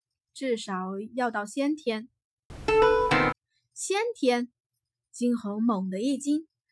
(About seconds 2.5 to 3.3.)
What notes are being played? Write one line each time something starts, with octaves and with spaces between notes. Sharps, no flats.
A4
B4
A#2 D#3 B3 C4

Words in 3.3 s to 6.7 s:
先天，金红猛地一惊，